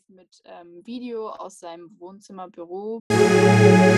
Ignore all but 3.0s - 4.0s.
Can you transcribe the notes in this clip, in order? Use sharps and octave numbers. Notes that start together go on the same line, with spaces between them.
A2 F#3 G#4 G#5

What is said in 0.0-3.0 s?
mit ähm, Video aus seinem Wohnzimmer, Büro,